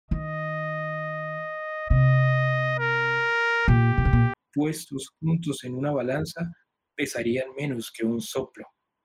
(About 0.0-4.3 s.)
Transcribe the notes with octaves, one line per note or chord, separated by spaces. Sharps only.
D#3 D#5
C3 D#5
A#4
A#2 G4
A#2
C3
A#2